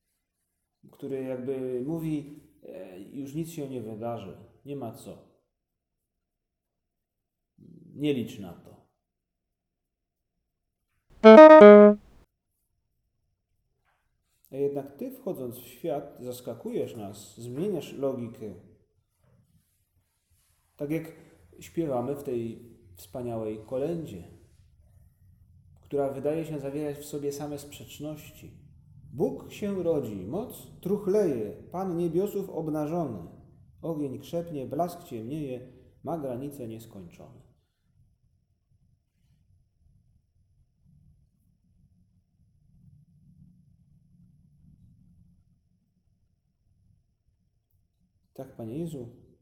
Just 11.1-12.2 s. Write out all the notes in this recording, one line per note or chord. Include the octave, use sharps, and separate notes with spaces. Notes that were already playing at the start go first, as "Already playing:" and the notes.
A3
D#4
D#4
G#3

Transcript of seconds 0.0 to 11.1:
który jakby mówi, e, już nic się nie wydarzy, nie ma co. Nie licz na to.